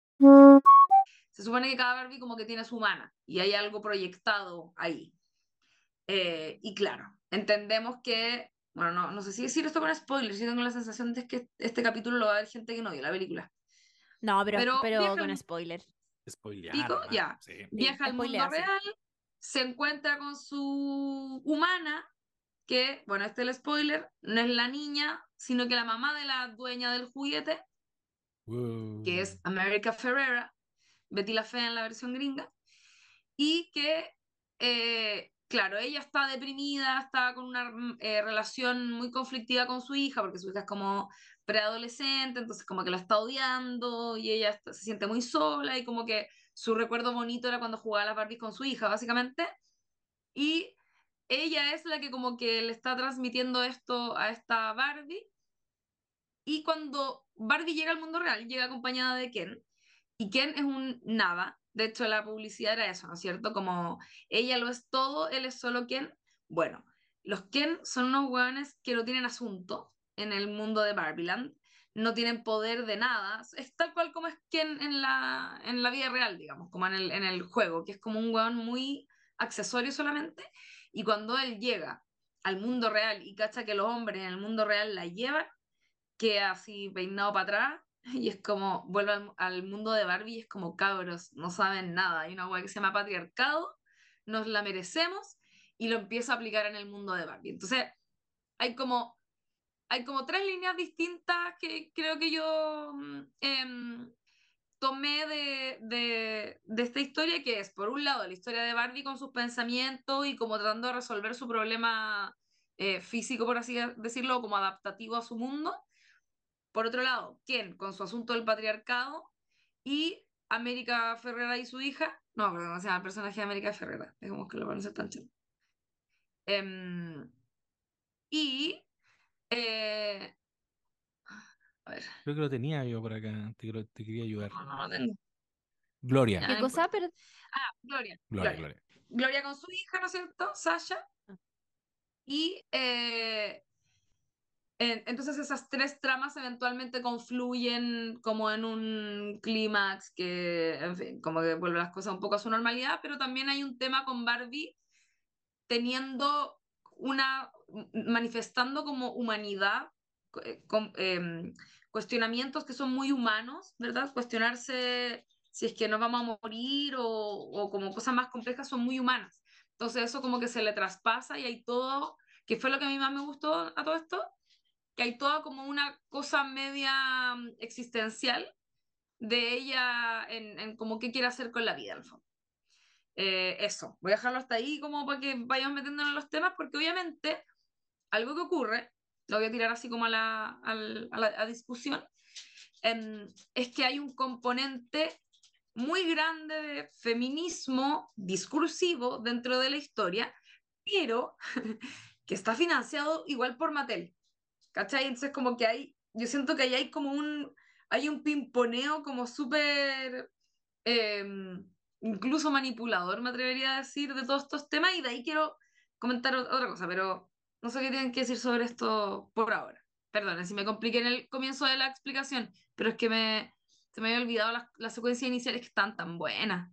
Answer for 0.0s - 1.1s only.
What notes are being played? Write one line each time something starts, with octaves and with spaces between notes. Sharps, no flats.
C#4
C#6
G5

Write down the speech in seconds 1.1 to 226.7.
se supone que cada Barbie como que tiene su humana y hay algo proyectado ahí. Eh, y claro, entendemos que, bueno, no, no sé si decir esto con spoilers, si tengo la sensación de que este capítulo lo va a ver gente que no vio la película. No, pero, Pero pero viaja con al- spoiler. Spoilear, ¿Pico? nomás. Ya. Sí. viaja al mundo sí. real, se encuentra con su humana, que, bueno, este es el spoiler, no es la niña, sino que la mamá de la dueña del juguete, Wow. que es America Ferrera, Betty la Fea en la versión gringa, y que, eh, claro, ella está deprimida, está con una mm, eh, relación muy conflictiva con su hija, porque su hija es como preadolescente, entonces como que la está odiando y ella está- se siente muy sola y como que su recuerdo bonito era cuando jugaba a las Barbies con su hija, básicamente. Y ella es la que como que le está transmitiendo esto a esta Barbie. Y cuando Barbie llega al mundo real, llega acompañada de Ken. Y Ken es un nada. De hecho, la publicidad era eso, ¿no es cierto? Como ella lo es todo, él es solo Ken. Bueno, los Ken son unos hueones que no tienen asunto en el mundo de Barbieland, no tienen poder de nada, es tal cual como es Ken en la, en la vida real, digamos, como en el, en el juego, que es como un hueón muy accesorio solamente, y cuando él llega al mundo real y cacha que los hombres en el mundo real la llevan, queda así peinado para atrás, y es como, vuelve al, al mundo de Barbie y es como cabros, no saben nada, hay una hueá que se llama patriarcado, nos la merecemos, y lo empieza a aplicar en el mundo de Barbie. Entonces, hay como, hay como tres líneas distintas que creo que yo eh, tomé de, de, de, esta historia, que es, por un lado, la historia de Barbie con sus pensamientos y como tratando de resolver su problema eh, físico, por así decirlo, como adaptativo a su mundo. Por otro lado, Ken con su asunto del patriarcado y América Ferrera y su hija. No, perdón, o sea, el personaje de América Ferrera. Es como que lo van a hacer tan chido. Um, y eh, a ver. Creo que lo tenía yo por acá, te, te quería ayudar. No, no, no tengo. Gloria. ¿Qué cosa? Pero... Ah, Gloria. Gloria, Gloria. Gloria. Gloria con su hija, ¿no es cierto? Sasha. Y eh, entonces esas tres tramas eventualmente confluyen como en un clímax que, en fin, como que vuelve las cosas un poco a su normalidad, pero también hay un tema con Barbie teniendo una, manifestando como humanidad, con, eh, cuestionamientos que son muy humanos, ¿verdad? Cuestionarse si es que nos vamos a morir o, o como cosas más complejas son muy humanas. Entonces eso como que se le traspasa y hay todo, que fue lo que a mí más me gustó a todo esto, que hay toda como una cosa media mm, existencial de ella en, en como qué quiere hacer con la vida, al fondo. Eh, eso, voy a dejarlo hasta ahí como para que vayamos metiéndonos en los temas, porque obviamente algo que ocurre, lo voy a tirar así como a la, al- a la a discusión, em, es que hay un componente muy grande de feminismo discursivo dentro de la historia, pero que está financiado igual por Mattel. ¿Cachai? Entonces como que hay, yo siento que ahí hay como un, hay un pimponeo como súper, eh, incluso manipulador, me atrevería a decir, de todos estos temas, y de ahí quiero comentar otra cosa, pero no sé qué tienen que decir sobre esto por ahora. Perdonen si me compliqué en el comienzo de la explicación, pero es que me, se me había olvidado las, las secuencias iniciales que están tan buenas.